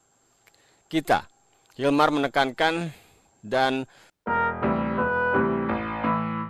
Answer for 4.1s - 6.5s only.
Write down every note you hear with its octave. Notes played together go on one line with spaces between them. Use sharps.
E1 A#4
D2 C3 E3 G3
E1 B4
D2 C3 E3 G3
A1
A2 E3